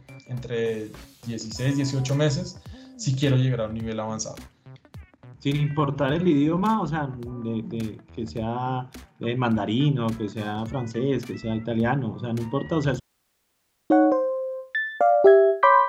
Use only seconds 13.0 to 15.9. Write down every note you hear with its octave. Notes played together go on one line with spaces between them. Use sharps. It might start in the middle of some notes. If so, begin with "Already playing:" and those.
D#4 C#5 F#5
C5
A6
D5 F5
G4 E5 G#6
C#5 B5 C6 D6 G6 B6